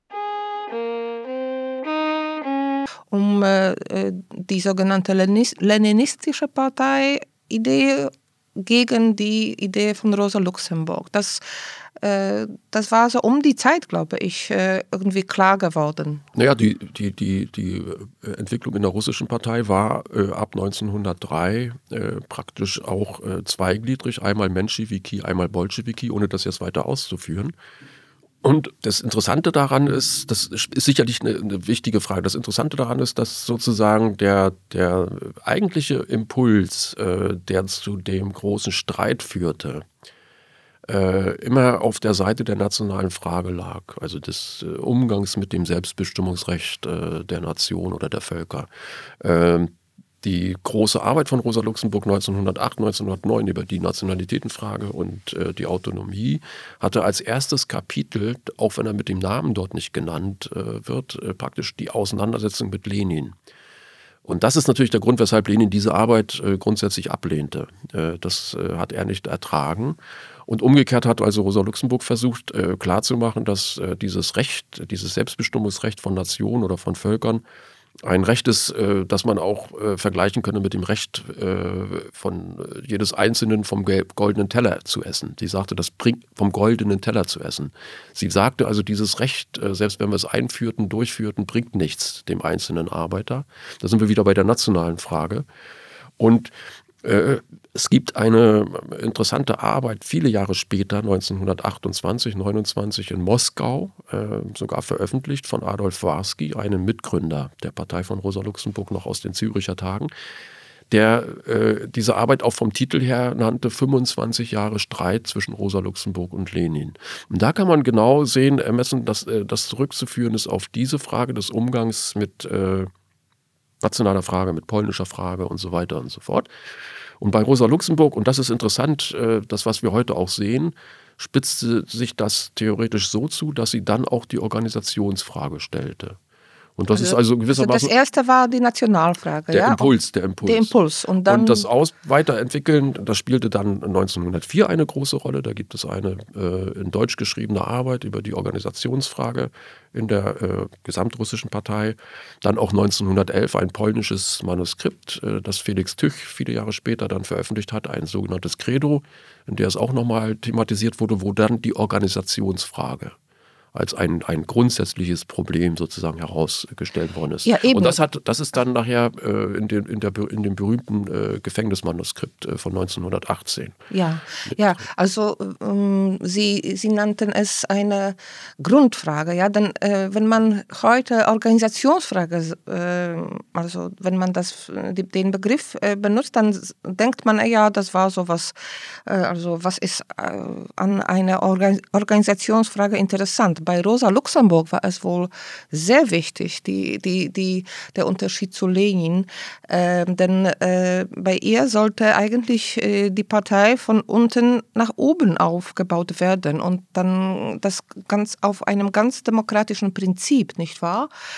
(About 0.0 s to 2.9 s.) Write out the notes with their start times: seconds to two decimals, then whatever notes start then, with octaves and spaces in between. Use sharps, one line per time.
0.11 G#4
0.70 A#3
1.26 C4
1.85 D#4
2.43 C#4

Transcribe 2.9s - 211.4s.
um äh, die sogenannte leninistische Partei-Idee gegen die Idee von Rosa Luxemburg. Das äh, das war so um die Zeit, glaube ich, äh, irgendwie klar geworden. Naja, die, die, die, die äh, Entwicklung in der russischen Partei war ab 1903 praktisch auch zweigliedrig, einmal Menschewiki, einmal Bolschewiki, ohne das jetzt weiter auszuführen. Und das Interessante daran ist, das ist sicherlich eine, eine, wichtige Frage, das Interessante daran ist, dass sozusagen der, der eigentliche Impuls, äh, der zu dem großen Streit führte, äh, immer auf der Seite der nationalen Frage lag, also des äh, Umgangs mit dem Selbstbestimmungsrecht äh, der Nation oder der Völker. Ähm, die große Arbeit von Rosa Luxemburg 1908, 1909 über die Nationalitätenfrage und äh, die Autonomie hatte als erstes Kapitel, auch wenn er mit dem Namen dort nicht genannt äh, wird, äh, praktisch die Auseinandersetzung mit Lenin. Und das ist natürlich der Grund, weshalb Lenin diese Arbeit äh, grundsätzlich ablehnte. Äh, das äh, hat er nicht ertragen. Und umgekehrt hat also Rosa Luxemburg versucht klarzumachen, dass dieses Recht, dieses Selbstbestimmungsrecht von Nationen oder von Völkern ein Recht ist, äh, das man auch äh, vergleichen könne mit dem Recht äh, von äh, jedes Einzelnen vom goldenen Teller zu essen. Sie sagte, das bringt vom goldenen Teller zu essen. Sie sagte also, dieses Recht, äh, selbst wenn wir es einführten, durchführten, bringt nichts dem einzelnen Arbeiter. Da sind wir wieder bei der nationalen Frage. Und es gibt eine interessante Arbeit viele Jahre später, 1928, 29 in Moskau, äh, sogar veröffentlicht von Adolf Warski, einem Mitgründer der Partei von Rosa Luxemburg noch aus den Züricher Tagen, der äh, diese Arbeit auch vom Titel her nannte 25 Jahre Streit zwischen Rosa Luxemburg und Lenin. Und da kann man genau sehen, ermessen, dass das zurückzuführen ist auf diese Frage des Umgangs mit nationaler Frage, mit polnischer Frage und so weiter und so fort. Und bei Rosa Luxemburg, und das ist interessant, äh, das, was wir heute auch sehen, spitzte sich das theoretisch so zu, dass sie dann auch die Organisationsfrage stellte. Und das also, ist also gewissermaßen. Also das erste war die Nationalfrage, der ja? Impuls, der Impuls. Der Impuls. Und, dann und das Aus Weiterentwickeln, das spielte dann 1904 eine große Rolle. Da gibt es eine äh, in Deutsch geschriebene Arbeit über die Organisationsfrage in der äh, gesamtrussischen Partei. Dann auch 1911 ein polnisches Manuskript, äh, das Felix Tüch viele Jahre später dann veröffentlicht hat, ein sogenanntes Credo, in der es auch nochmal thematisiert wurde, wo dann die Organisationsfrage als ein, ein grundsätzliches Problem sozusagen herausgestellt worden ist. Ja, eben. Und das hat, das ist dann nachher äh, in, den, in, der, in dem berühmten äh, Gefängnismanuskript äh, von 1918. Ja, ja, also ähm, Sie, Sie nannten es eine Grundfrage, ja, denn äh, wenn man heute Organisationsfrage, äh, also wenn man das, den Begriff äh, benutzt, dann denkt man, ja, das war so was, also was ist an einer Organ Organisationsfrage interessant bei Rosa Luxemburg war es wohl sehr wichtig, die, die, die, der Unterschied zu Lenin. Äh, denn äh, bei ihr sollte eigentlich äh, die Partei von unten nach oben aufgebaut werden und dann das ganz auf einem ganz demokratischen Prinzip, nicht wahr?